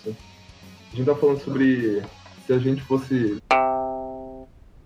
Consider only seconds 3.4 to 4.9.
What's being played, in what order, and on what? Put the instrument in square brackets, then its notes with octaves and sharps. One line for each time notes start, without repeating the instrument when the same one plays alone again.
[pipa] C3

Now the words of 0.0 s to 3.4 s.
assim. A gente tá falando sobre se a gente fosse